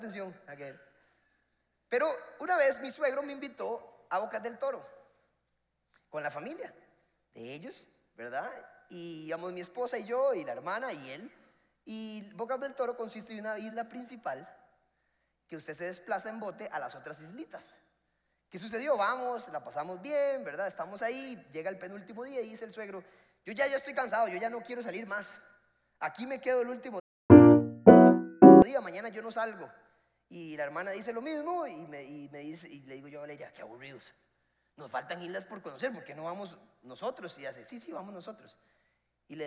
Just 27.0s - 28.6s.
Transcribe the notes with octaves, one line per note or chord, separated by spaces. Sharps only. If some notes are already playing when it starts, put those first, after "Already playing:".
A#2 A#3 D4 A#4
F#3 B3 E4 B4
E3 G3 C#4 F#4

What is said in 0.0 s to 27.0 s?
atención, Nagger. Pero una vez mi suegro me invitó a Bocas del Toro con la familia de ellos, ¿verdad? Y íbamos mi esposa y yo y la hermana y él. Y Bocas del Toro consiste en una isla principal que usted se desplaza en bote a las otras islitas. ¿Qué sucedió? Vamos, la pasamos bien, ¿verdad? Estamos ahí, llega el penúltimo día y dice el suegro, yo ya, ya estoy cansado, yo ya no quiero salir más. Aquí me quedo el último